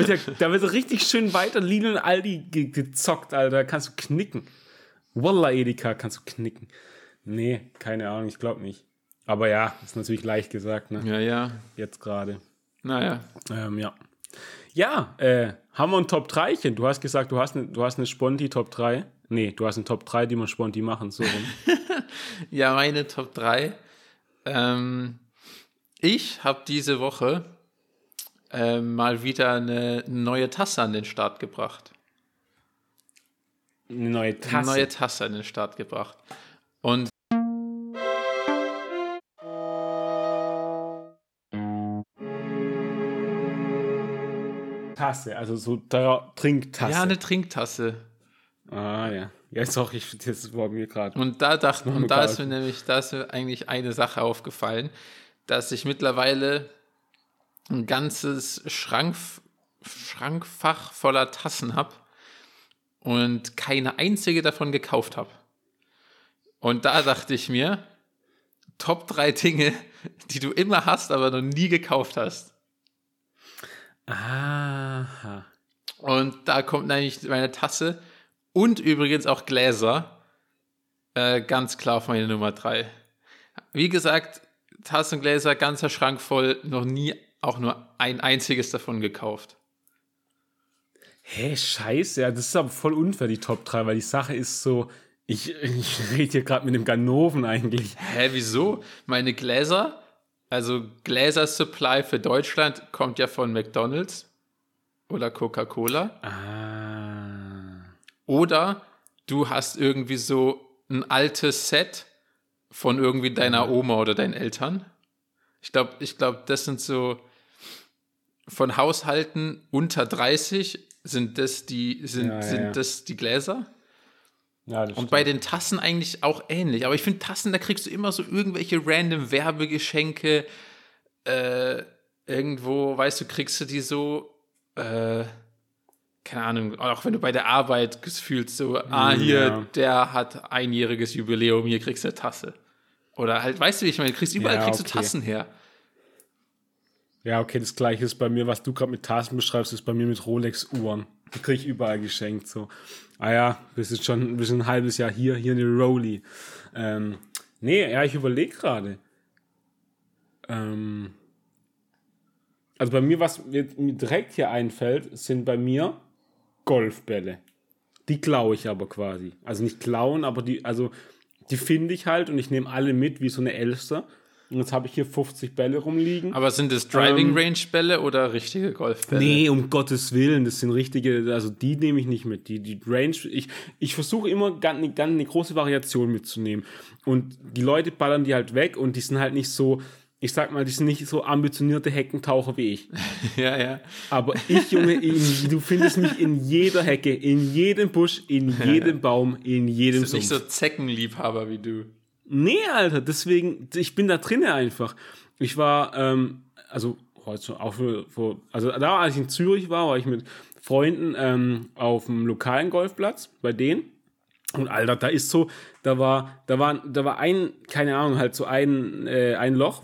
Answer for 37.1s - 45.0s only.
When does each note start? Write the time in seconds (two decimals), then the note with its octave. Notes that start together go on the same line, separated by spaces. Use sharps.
37.31 A#3
37.96 G4 C5 E5
38.48 D4
38.87 F4
39.45 E3 D#5
41.53 G#2
42.19 C#3 E3 F#3 A3 C#4 G#4